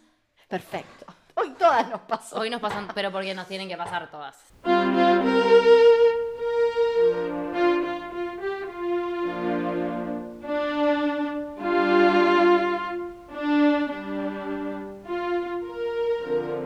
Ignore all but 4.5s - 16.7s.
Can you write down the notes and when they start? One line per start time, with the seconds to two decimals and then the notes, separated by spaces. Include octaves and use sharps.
4.65 G3 C4 F4
4.94 F4
5.24 A#4
6.39 A#4
6.97 F3 D4
7.55 F4
7.84 F4
8.13 F4
8.42 G4
8.71 F4
9.28 F3 A#3 D4
10.44 D4
11.60 G3 D4 F4
13.34 D4
13.91 G3 D4
15.08 F4
15.65 A#4
16.23 D3 F3 C4